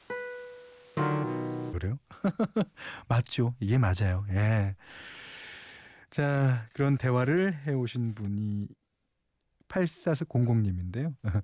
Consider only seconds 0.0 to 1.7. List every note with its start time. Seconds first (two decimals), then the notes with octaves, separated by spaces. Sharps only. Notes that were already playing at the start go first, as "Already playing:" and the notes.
0.10 B4
0.97 D3 D#3 F#3 F4
1.23 B2